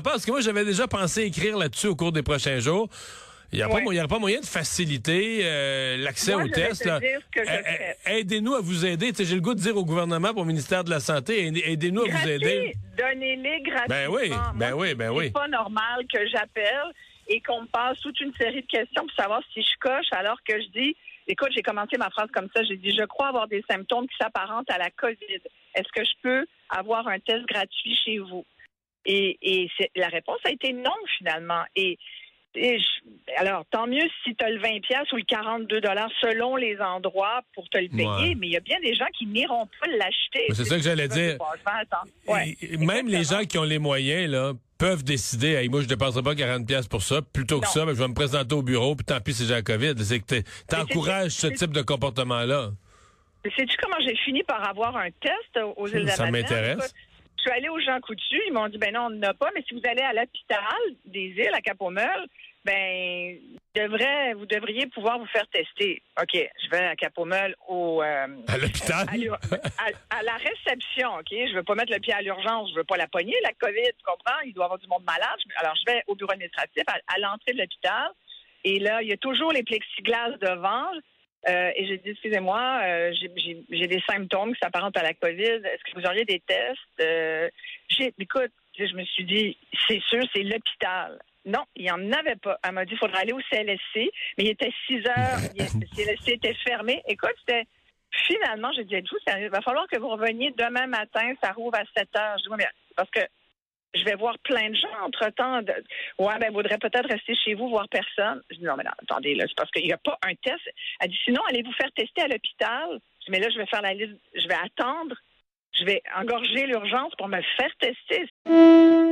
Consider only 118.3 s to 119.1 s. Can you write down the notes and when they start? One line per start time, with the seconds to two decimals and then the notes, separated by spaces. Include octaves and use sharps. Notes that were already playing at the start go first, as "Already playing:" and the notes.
118.49 E4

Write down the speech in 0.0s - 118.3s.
parles, parce que moi, j'avais déjà pensé écrire là-dessus au cours des prochains jours. Il n'y a, a, pas moyen de faciliter euh, l'accès aux tests. Aidez-nous à vous aider. J'ai le goût de dire au gouvernement, au ministère de la Santé, aidez-nous à vous aider. Donnez-les gratuitement. Ben oui, ben oui, ben oui. C'est pas normal que j'appelle et qu'on me passe toute une série de questions pour savoir si je coche alors que je dis, écoute, j'ai commencé ma phrase comme ça, j'ai dit, je crois avoir des symptômes qui s'apparentent à la COVID. Est-ce que je peux avoir un test gratuit chez vous? Et, et la réponse a été non, finalement. Et alors, tant mieux si tu as le 20 pièces ou le 42 dollars selon les endroits pour te le payer, mais il y a bien des gens qui n'iront pas l'acheter. C'est ça que j'allais dire. même les gens qui ont les moyens là peuvent décider hey, moi je dépenserai pas 40 pièces pour ça plutôt que ça mais je vais me présenter au bureau puis tant pis si j'ai la Covid. C'est que t'encourages ce type de comportement là sais-tu comment j'ai fini par avoir un test aux îles Ça m'intéresse. Je suis allée aux gens coutus, ils m'ont dit ben non, on n'en a pas, mais si vous allez à l'hôpital des îles à Capomel, ben devrait, vous devriez pouvoir vous faire tester. OK, je vais à Capomel au euh, à l'hôpital? à, la réception, OK, je veux pas mettre le pied à l'urgence, je veux pas la pogner la Covid, tu comprends? Il doit y avoir du monde malade. Alors je vais au bureau administratif à l'entrée de l'hôpital et là, il y a toujours les plexiglas devant. Euh, et j'ai dit, excusez-moi, euh, j'ai des symptômes qui s'apparentent à la COVID. Est-ce que vous auriez des tests? Euh, écoute, je me suis dit, c'est sûr, c'est l'hôpital. Non, il n'y en avait pas. Elle m'a dit, il faudrait aller au CLSC, mais il était 6 heures, le CLSC était fermé. Écoute, c'était finalement, j'ai dit, êtes-vous Il va falloir que vous reveniez demain matin, ça rouvre à 7 heures. Je dis, mais parce que je vais voir plein de gens entre-temps. De, ouais, ben, voudrait peut-être rester chez vous, voir personne. Je dis, non, mais non, attendez, là, c'est parce qu'il n'y a pas un test. Elle dit, sinon, allez vous faire tester à l'hôpital? Je dis, mais là, je vais faire la liste, je vais attendre. Je vais engorger l'urgence pour me faire tester.